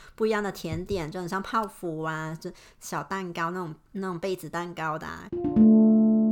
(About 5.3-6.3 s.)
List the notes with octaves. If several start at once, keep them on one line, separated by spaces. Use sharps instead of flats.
F4
D4
A3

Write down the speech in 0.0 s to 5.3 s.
不一样的甜点，就很像泡芙啊，就小蛋糕那种那种被子蛋糕的，